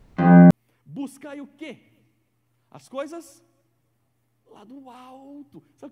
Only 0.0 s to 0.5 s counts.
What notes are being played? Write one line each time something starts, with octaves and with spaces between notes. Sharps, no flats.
F2